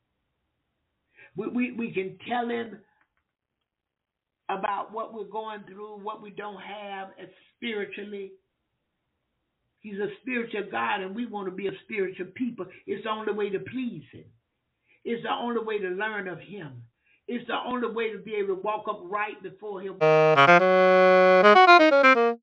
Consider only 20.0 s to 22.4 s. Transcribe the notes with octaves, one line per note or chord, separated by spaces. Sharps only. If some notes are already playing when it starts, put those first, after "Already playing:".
Already playing: D#3
C#3
F3
F#3
G#3
F#4
F4
D#4
C#4
C4
A#3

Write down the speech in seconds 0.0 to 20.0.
We, we, we can tell him about what we're going through, what we don't have spiritually. He's a spiritual God and we want to be a spiritual people. It's the only way to please him. It's the only way to learn of him. It's the only way to be able to walk up right before him.